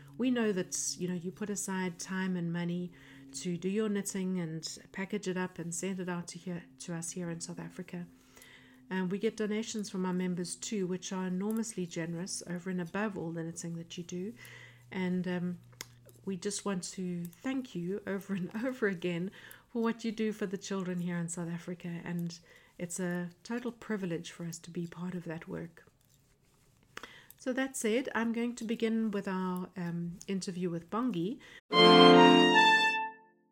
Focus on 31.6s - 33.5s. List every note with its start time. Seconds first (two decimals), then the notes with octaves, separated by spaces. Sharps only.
31.75 D3 F3 A3 C4 C6
32.15 A#5
32.55 A5